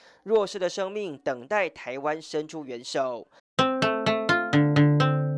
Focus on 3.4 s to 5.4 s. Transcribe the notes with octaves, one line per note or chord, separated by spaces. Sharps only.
C4
A3
A3
F4
D3
D3
C4